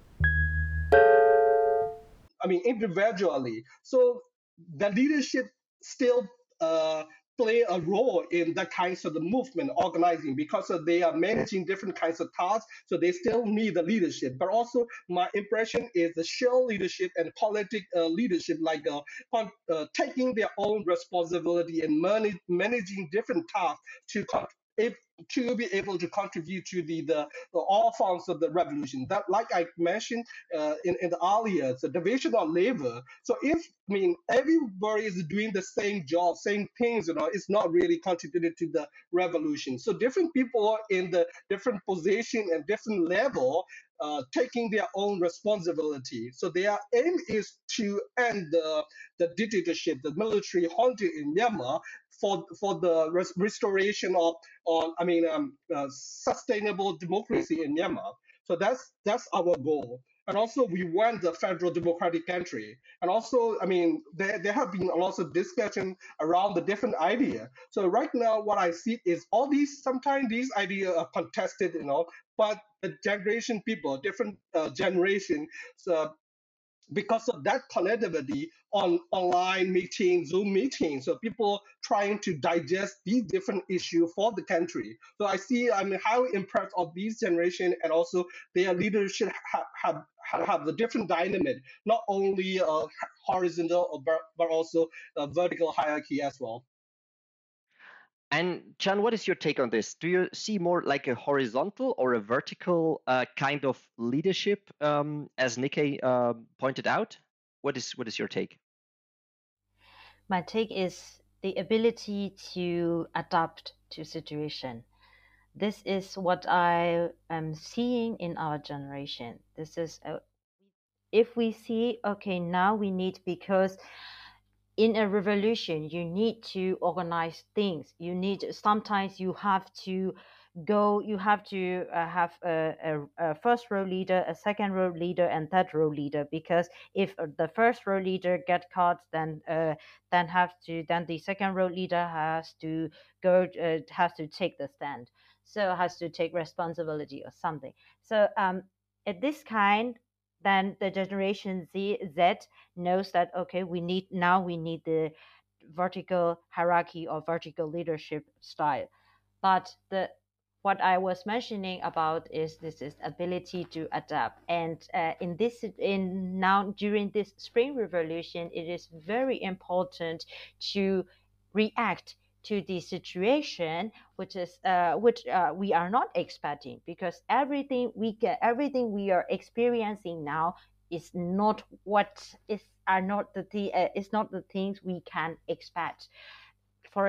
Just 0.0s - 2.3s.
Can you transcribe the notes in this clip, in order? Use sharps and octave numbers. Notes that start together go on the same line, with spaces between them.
D#2 G#6
G#4 A4 C#5 F5 G6